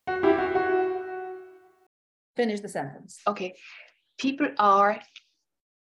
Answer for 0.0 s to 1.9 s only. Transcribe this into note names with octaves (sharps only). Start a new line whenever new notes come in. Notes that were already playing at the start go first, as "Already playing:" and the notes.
F#4
E4 G4
F#4
F#4